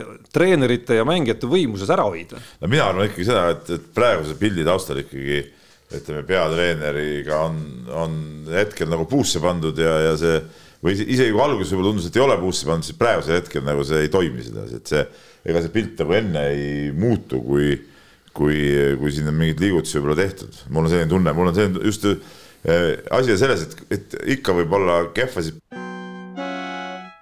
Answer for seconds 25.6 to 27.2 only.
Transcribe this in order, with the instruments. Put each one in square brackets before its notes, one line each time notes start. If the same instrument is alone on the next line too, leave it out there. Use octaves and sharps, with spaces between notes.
[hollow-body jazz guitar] F#3 B3 [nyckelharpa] G5 C6
[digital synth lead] C#4 [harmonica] F4 F#5 [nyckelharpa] E5 G#5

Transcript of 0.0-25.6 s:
treenerite ja mängijate võimuses ära hoida. no mina arvan ikkagi seda, et, et praeguse pildi taustal ikkagi ütleme, peatreeneriga on, on hetkel nagu puusse pandud ja, ja see või isegi kui alguses võib-olla tundus, et ei ole puusse pandud, siis praegusel hetkel nagu see ei toimi sedasi, et see, ega see pilt nagu enne ei muutu, kui kui, kui siin on mingeid liigutusi võib-olla tehtud, mul on selline tunne, mul on selline just äh, asi on selles, et, et ikka võib olla kehvasid